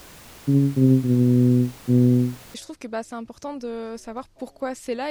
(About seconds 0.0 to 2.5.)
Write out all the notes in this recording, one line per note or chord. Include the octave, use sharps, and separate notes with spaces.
C#3
C3
B2
B2